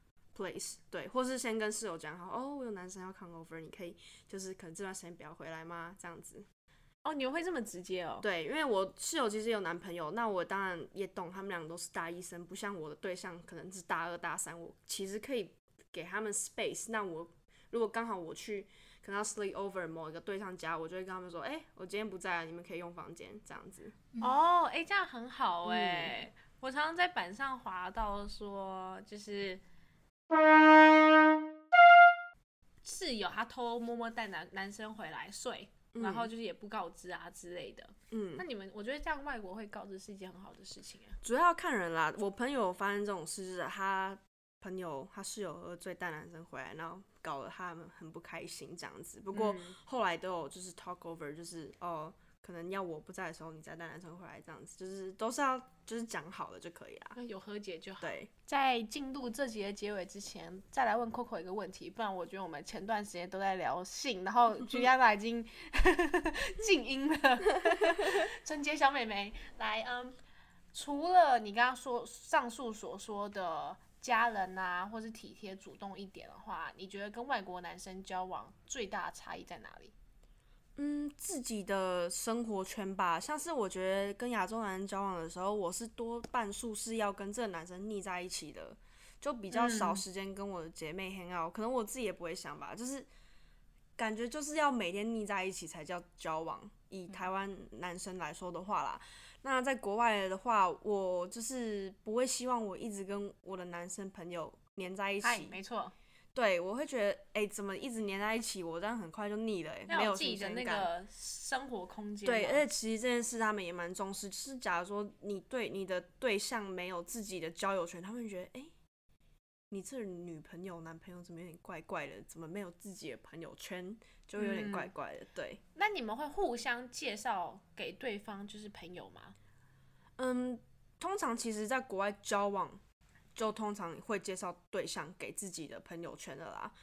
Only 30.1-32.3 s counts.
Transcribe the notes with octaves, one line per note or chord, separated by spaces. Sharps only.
D#4
F5